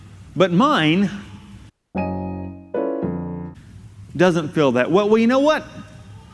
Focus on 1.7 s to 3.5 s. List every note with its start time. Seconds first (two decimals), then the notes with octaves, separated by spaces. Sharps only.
1.95 F#1 F#3 D#5 G#5 D#7
2.74 C#4 E4 F4 A4 B4 D5
3.03 F2 D3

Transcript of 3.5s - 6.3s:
doesn't feel that. Well, well, you know what?